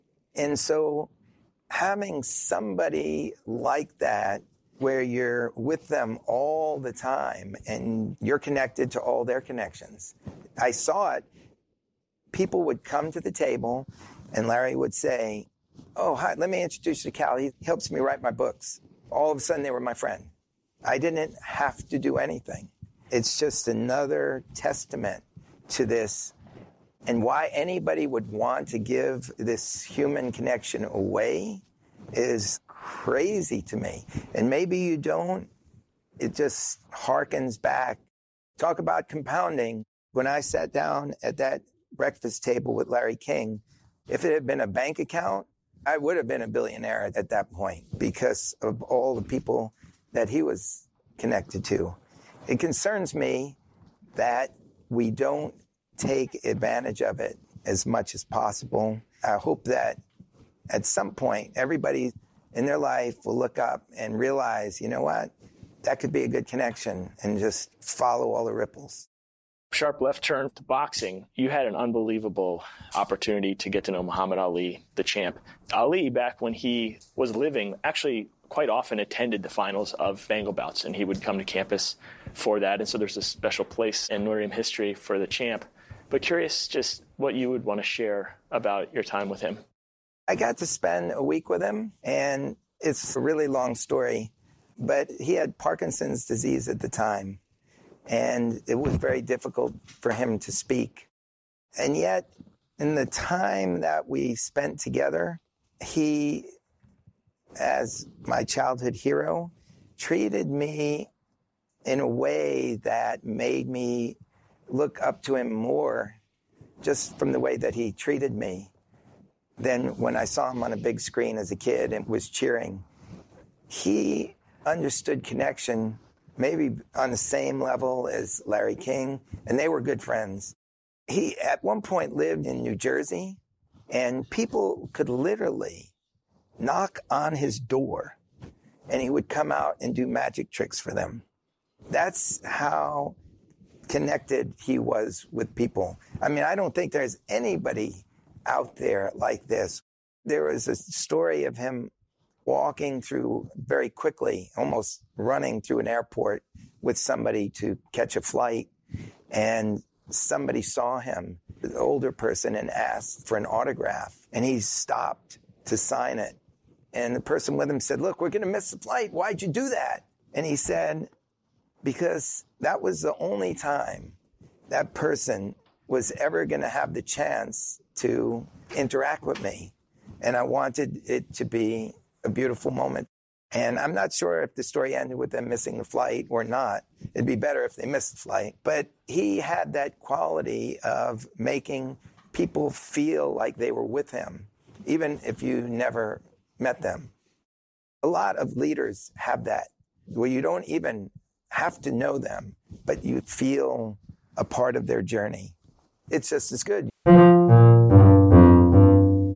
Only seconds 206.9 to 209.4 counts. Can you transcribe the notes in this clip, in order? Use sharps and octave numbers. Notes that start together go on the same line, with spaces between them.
F3
A#2
G2
F2
G2